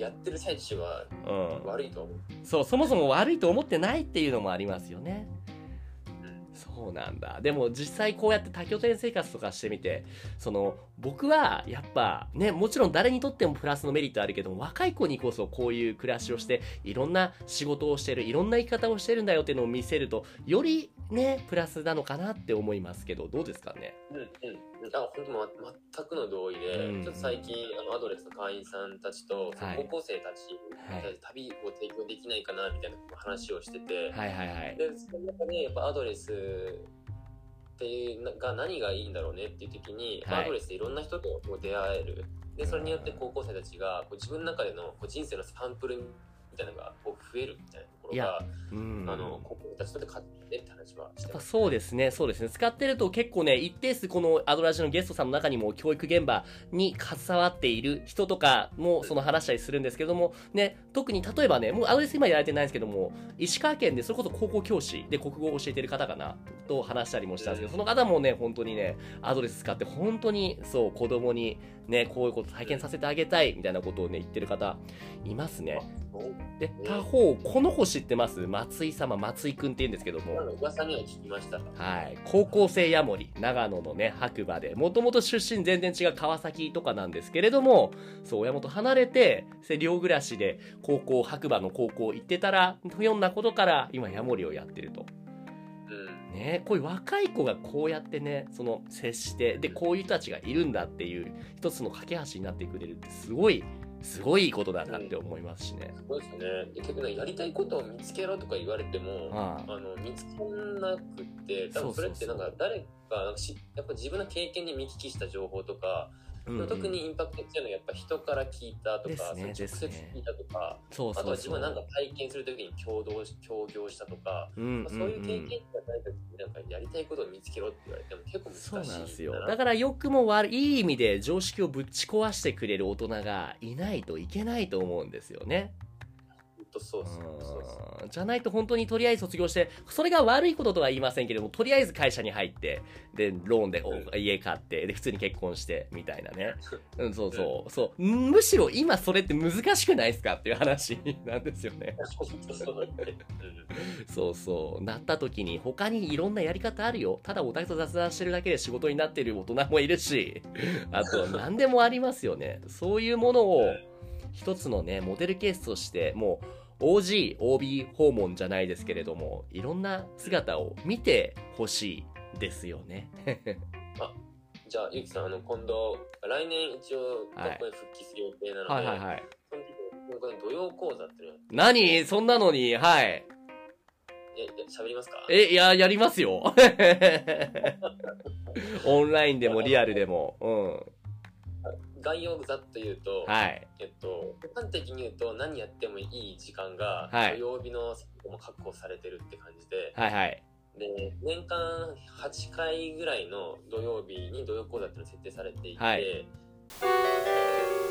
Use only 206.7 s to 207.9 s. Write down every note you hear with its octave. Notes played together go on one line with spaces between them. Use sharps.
F#4 G4 B4
C#5 E5
G4 B4 D5
A#4 C#5
A#4 C#5
F#4 A#4
G4